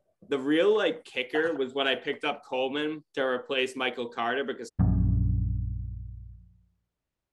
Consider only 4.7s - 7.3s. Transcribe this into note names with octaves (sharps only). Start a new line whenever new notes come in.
A#1 F#2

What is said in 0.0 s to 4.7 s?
The real like kicker was when I picked up Coleman to replace Michael Carter because